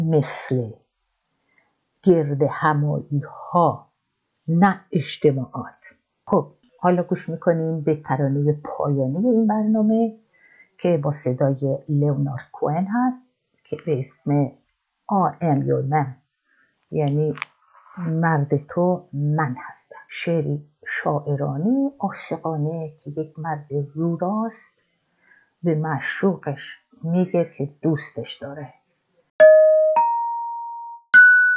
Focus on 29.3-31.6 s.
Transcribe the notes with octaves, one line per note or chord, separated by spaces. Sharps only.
D#5
A#5
F#6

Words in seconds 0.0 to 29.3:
مثل. گرد همایی ها نه اجتماعات. خب حالا گوش می‌کنیم به ترانه پایانی این برنامه که با صدای لئونارد کوئن هست که به اسم I am your man یعنی مرد تو من هستم. شعری شاعرانه عاشقانه که یک مرد رو راست به مشروقش میگه که دوستش داره.